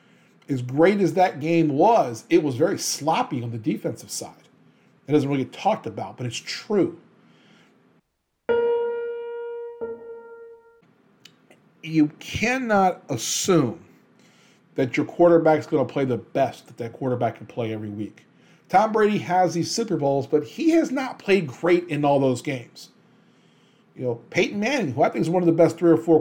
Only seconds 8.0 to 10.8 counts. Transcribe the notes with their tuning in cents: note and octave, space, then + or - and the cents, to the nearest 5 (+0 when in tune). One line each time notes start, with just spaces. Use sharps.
A#4 +20
A#4 -15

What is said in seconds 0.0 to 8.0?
As great as that game was, it was very sloppy on the defensive side. It doesn't really get talked about, but it's true.